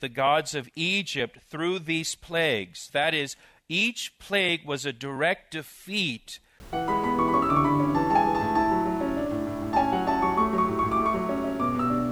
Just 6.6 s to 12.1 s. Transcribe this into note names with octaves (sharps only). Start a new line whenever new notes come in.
E3 F#5
G#3 B5
B3 B5
E3 C#6
B5
C#4 C#6
E6
D3 D6
C#6
D3 B5
C#4
E3 A5
G#3 A5
G#5
E3
A5
A2
E4 A5
F#3
F#3
C#4
D4
A2
A2
A2
A5
C#4 G#5
F#3 F#5
C#4 A5
F#3 C#6
A3 C#6
F#3
C#6
A2
A2 C#6
D6
A3
C#6
F#3
C#4
C#4
B2 D6
B2 E6
D4